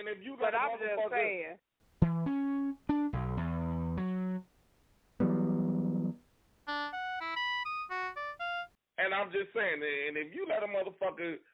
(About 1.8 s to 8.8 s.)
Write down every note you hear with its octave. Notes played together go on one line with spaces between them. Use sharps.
E3
C#4
D4
B1
E2
F#3
E3 F#3 G3 B3
D4
F#5
E4
B5
D#6
F#4
D5
F5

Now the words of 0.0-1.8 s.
and if you But let a I'm just saying,